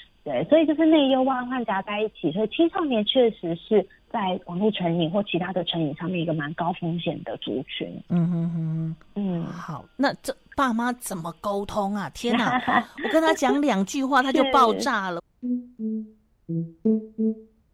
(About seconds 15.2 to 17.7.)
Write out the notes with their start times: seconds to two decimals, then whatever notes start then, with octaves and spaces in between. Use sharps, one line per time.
15.44 B3
15.80 A3
16.49 E3
16.85 A3
17.19 A3